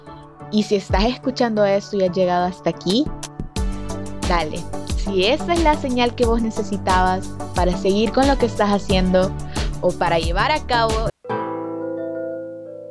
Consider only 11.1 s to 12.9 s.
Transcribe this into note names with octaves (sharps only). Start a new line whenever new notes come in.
B4
A2 E3 G3 C4 C5
B4
B4
B4
C5
C5 E5
C5 E5
C5
B4 D5